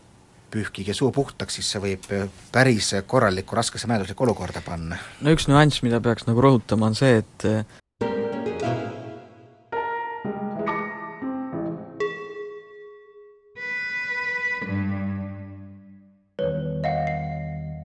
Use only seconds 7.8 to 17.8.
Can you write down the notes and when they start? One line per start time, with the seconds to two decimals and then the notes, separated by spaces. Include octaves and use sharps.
8.01 G3 G#3 A#3 C4 G4 A#4
8.32 A#3 C#4
8.46 F2 G#4
8.62 G#2 B2 D#4 E4 E5 F5
9.72 A#4 A5
10.24 G3 G#3
10.55 E3 G#3
10.66 A5 D6 A#6 C#7
11.22 C4
11.53 A1 G#3
12.00 G#4
13.58 B4
14.66 G2
16.39 E2 D#3 G3 B4 C#5
16.84 D#5 F5 F#5
17.07 C7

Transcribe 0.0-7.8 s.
pühkige suu puhtaks, siis see võib äh, päris korralikku raskesse majanduslikku olukorda panna. no üks nüanss, mida peaks nagu rõhutama, on see, et